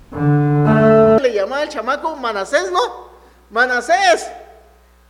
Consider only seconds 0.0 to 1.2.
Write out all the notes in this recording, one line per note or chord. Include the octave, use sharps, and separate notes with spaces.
D3
A3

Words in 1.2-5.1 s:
le llamaba al chamaco, Manasés, ¿no? Manasés.